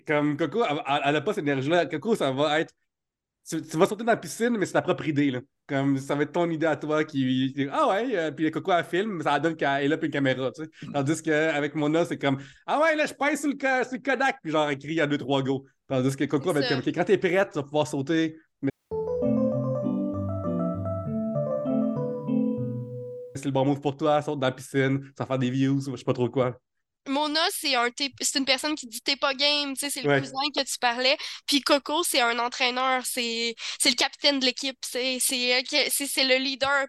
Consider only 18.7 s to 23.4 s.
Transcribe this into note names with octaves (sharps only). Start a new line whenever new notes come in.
E2 A4
B4
B2 A3 C4 D5
C5
C3 D5
C5
D5
G3 B3 D4
G2 D5
E5
F3 B3 D4 D5
E5
G2
E5
D3 A3
D3 D5
C5
D5
A3 C4 E5
D5
D3 B4
A3 C4
B2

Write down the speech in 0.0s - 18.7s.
Comme Coco, elle, elle, a pas cette énergie-là. Coco, ça va être. Tu, vas sauter dans la piscine, mais c'est ta propre idée, là. Comme ça va être ton idée à toi qui. ah ouais, euh, puis Coco, elle filme, ça donne qu'elle puis une caméra, tu sais. Tandis qu'avec Mona, c'est comme Ah ouais, là, je pèse sur le, sur le Kodak, puis genre, écrit à deux, trois go. Tandis que Coco va être comme, OK, quand t'es prête, tu vas pouvoir sauter, mais